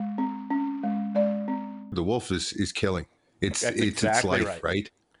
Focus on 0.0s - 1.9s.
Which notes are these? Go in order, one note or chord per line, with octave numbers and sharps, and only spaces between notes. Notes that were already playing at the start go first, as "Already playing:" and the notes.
Already playing: G#3
C4
C#4
G#3
G#3 D5
C4